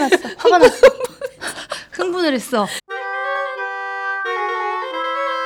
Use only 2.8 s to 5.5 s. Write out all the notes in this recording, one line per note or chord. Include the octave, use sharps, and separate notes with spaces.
G4 A#4
C5
B4
C5
C#5
C#5
C5
G4 B4
F#4 A#4
G#4
A#4
A4
G#4
A4
C5
E4 C5
C5
C#5
C5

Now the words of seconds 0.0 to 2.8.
났어. 화가 났어. 흥분을 했어.